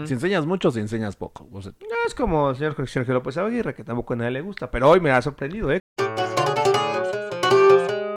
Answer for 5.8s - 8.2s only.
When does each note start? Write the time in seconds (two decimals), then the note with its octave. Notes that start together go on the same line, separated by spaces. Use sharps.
5.98 A2 G4
6.17 F#3 F#4
6.37 D3 F4
6.46 G#4
6.56 D3 A4
6.65 G4
6.74 A2 G#4
6.94 F#3
7.13 G#3
7.32 F3
7.43 F#4
7.50 A3 G4
7.70 F3
7.89 G#3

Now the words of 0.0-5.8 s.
Si enseñas mucho o si enseñas poco. O sea, No es como el señor Sergio López Aguirre, que tampoco a nadie le gusta, pero hoy me ha sorprendido, ¿eh?